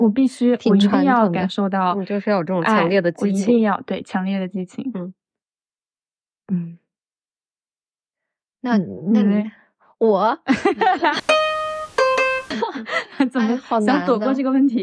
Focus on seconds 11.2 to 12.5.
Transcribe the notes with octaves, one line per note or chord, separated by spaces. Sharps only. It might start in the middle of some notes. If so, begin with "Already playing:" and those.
D#5
C5
C5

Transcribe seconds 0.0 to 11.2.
我必须，挺我一定要感受到，你就是要有这种强烈的激我一定要对强烈的激情。嗯嗯，那那你我